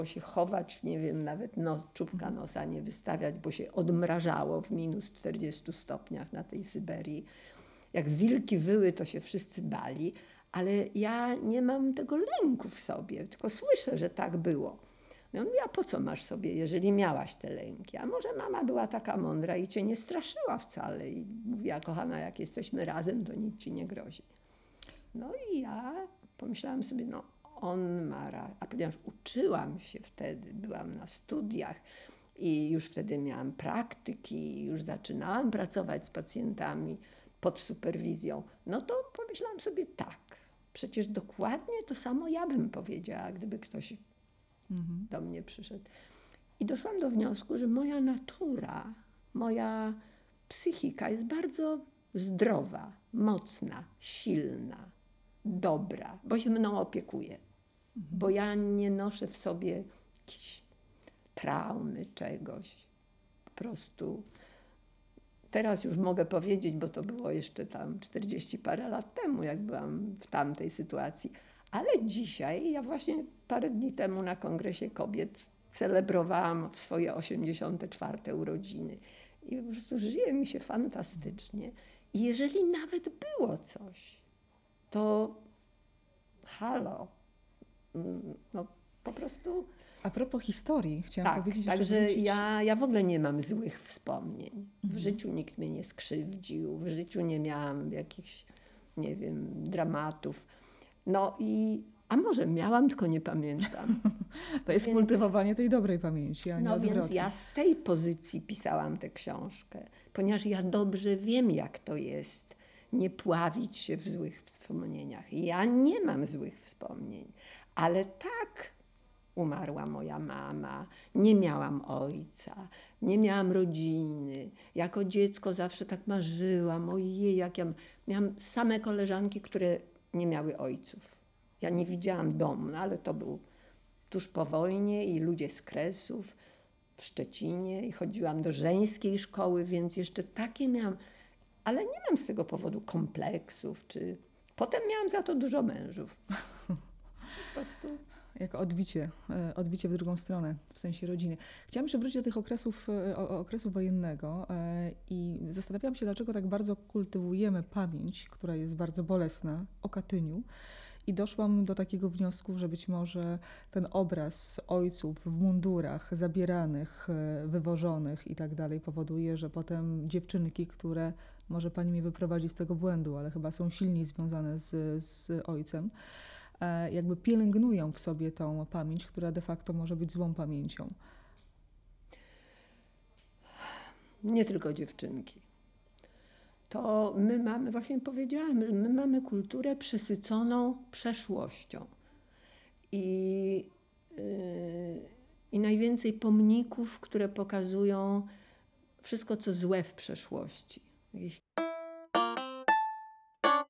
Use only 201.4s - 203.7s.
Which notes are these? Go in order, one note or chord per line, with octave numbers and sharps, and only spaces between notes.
E4
A#3 F4
C4
A5
C#4 D4 C#5 D5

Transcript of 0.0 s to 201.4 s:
się chować, nie wiem, nawet no, czubka mhm. nosa nie wystawiać, bo się odmrażało w minus 40 stopniach na tej Syberii. Jak wilki wyły, to się wszyscy bali ale ja nie mam tego lęku w sobie, tylko słyszę, że tak było. No ja po co masz sobie, jeżeli miałaś te lęki? A może mama była taka mądra i cię nie straszyła wcale i mówiła, kochana, jak jesteśmy razem, to nic ci nie grozi. No i ja pomyślałam sobie, no on ma rację. A ponieważ uczyłam się wtedy, byłam na studiach i już wtedy miałam praktyki, już zaczynałam pracować z pacjentami pod superwizją, no to pomyślałam sobie tak, Przecież dokładnie to samo ja bym powiedziała, gdyby ktoś mhm. do mnie przyszedł. I doszłam do wniosku, że moja natura, moja psychika jest bardzo zdrowa, mocna, silna, dobra, bo się mną opiekuje. Bo ja nie noszę w sobie jakiejś traumy, czegoś. Po prostu Teraz już mogę powiedzieć, bo to było jeszcze tam 40 parę lat temu, jak byłam w tamtej sytuacji. Ale dzisiaj, ja właśnie parę dni temu na Kongresie Kobiet celebrowałam swoje 84 urodziny. I po prostu żyje mi się fantastycznie. I jeżeli nawet było coś, to halo, no, Po prostu. A propos historii, chciałam tak, powiedzieć Także wrócić... ja, ja w ogóle nie mam złych wspomnień. W mhm. życiu nikt mnie nie skrzywdził, w życiu nie miałam jakichś, nie wiem, dramatów. No i a może miałam, tylko nie pamiętam. To jest więc, kultywowanie tej dobrej pamięci, a nie No odwrotnie. więc ja z tej pozycji pisałam tę książkę, ponieważ ja dobrze wiem, jak to jest nie pławić się w złych wspomnieniach. Ja nie mam złych wspomnień, ale tak umarła moja mama, nie miałam ojca, nie miałam rodziny. Jako dziecko zawsze tak marzyłam, ojej, jak ja miałam same koleżanki, które nie miały ojców. Ja nie widziałam domu, no ale to był tuż po wojnie i ludzie z Kresów w Szczecinie i chodziłam do żeńskiej szkoły, więc jeszcze takie miałam, ale nie mam z tego powodu kompleksów, czy potem miałam za to dużo mężów. Prostu jako odbicie, e, odbicie w drugą stronę, w sensie rodziny. Chciałam jeszcze wrócić do tych okresów, e, okresu wojennego e, i zastanawiałam się, dlaczego tak bardzo kultywujemy pamięć, która jest bardzo bolesna, o Katyniu. I doszłam do takiego wniosku, że być może ten obraz ojców w mundurach, zabieranych, wywożonych i tak dalej, powoduje, że potem dziewczynki, które może pani mnie wyprowadzi z tego błędu, ale chyba są silniej związane z, z ojcem, jakby pielęgnują w sobie tą pamięć, która de facto może być złą pamięcią. Nie tylko dziewczynki. To my mamy, właśnie powiedziałam, my mamy kulturę przesyconą przeszłością. I, yy, I najwięcej pomników, które pokazują wszystko, co złe w przeszłości. Jakieś